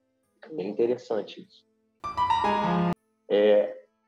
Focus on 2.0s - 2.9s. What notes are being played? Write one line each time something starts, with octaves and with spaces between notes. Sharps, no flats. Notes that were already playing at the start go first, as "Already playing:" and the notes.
D6
B5
A#5
G#3 G#5
F3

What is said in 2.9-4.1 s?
É,